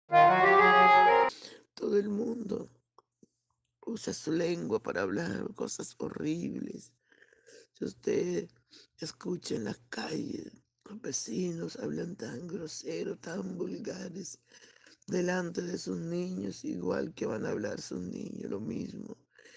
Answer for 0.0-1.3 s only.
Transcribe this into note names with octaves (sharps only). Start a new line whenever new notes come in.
D#3 F4
F#3 F#4
F#3 G4
F#3 G#4
F#3
F#3
C4 A#4